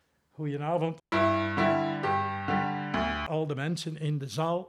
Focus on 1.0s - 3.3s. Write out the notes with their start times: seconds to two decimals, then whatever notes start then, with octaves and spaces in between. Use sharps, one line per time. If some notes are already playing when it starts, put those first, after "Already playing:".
1.12 G2 E4
1.57 D3 G3 E4
2.03 G2 G4
2.48 D3 G3
2.94 D2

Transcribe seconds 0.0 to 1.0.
Goedenavond